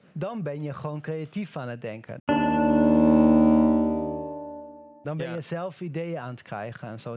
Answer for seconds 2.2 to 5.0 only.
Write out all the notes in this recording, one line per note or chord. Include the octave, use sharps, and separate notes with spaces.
D#2 D4